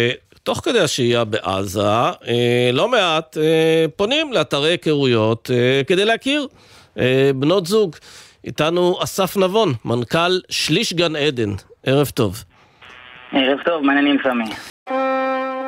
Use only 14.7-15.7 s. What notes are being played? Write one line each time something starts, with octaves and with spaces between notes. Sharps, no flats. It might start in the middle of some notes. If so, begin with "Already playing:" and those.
C4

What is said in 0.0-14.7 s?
שתוך כדי השהייה בעזה, אה, לא מעט אה, פונים לאתרי היכרויות אה, כדי להכיר בנות זוג. איתנו אסף נבון, מנכ"ל שליש גן עדן. ערב טוב. ערב טוב, מעניינים סמי.